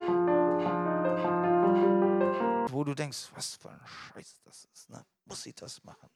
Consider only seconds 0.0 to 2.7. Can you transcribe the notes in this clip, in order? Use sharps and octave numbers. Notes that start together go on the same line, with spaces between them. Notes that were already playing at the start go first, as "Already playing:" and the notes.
Already playing: F4 G#4
F3
D4
G#4
F3
D#4
C5
F3
F4
G3
G3
G4
C5
A#3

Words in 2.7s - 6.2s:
wo du denkst, was für ein Scheiß das ist. Ne? Muss ich das machen?